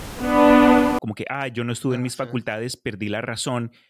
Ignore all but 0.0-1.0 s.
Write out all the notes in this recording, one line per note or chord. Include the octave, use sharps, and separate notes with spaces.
B3 D4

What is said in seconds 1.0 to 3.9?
Como que, ah, yo no estuve en mis sí. facultades, perdí la razón